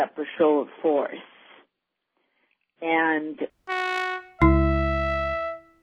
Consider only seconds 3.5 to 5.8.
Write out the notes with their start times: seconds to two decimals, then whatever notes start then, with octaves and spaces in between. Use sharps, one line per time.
3.69 F#4
4.42 C#2 E4 E5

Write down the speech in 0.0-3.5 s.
up a show of force. And